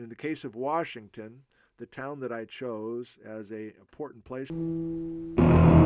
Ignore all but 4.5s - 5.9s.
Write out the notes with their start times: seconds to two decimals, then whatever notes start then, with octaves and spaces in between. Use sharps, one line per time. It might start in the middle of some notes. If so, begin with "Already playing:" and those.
Already playing: E3
5.38 F1 E2 B2 F3
5.59 E3
5.66 D#3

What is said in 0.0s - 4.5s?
in the case of Washington, the town that I chose as a important place